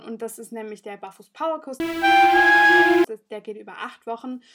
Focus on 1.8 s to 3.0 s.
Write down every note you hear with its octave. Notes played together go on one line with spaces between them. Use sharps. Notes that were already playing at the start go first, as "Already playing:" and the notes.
Already playing: E4
F4 G5
G#5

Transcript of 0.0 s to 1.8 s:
Und das ist nämlich der Barfuß Power Kurs.